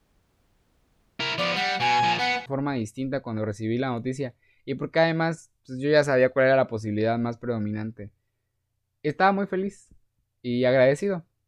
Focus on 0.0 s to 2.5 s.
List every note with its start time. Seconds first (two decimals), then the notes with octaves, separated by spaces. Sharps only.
1.20 E4 A#4
1.38 F3 B3 D5
1.56 G3 F#5
1.80 B2 G#5
2.03 A#2 F3
2.19 B3 F#5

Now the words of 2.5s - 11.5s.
forma distinta cuando recibí la noticia y porque además pues, yo ya sabía cuál era la posibilidad más predominante. Estaba muy feliz y agradecido.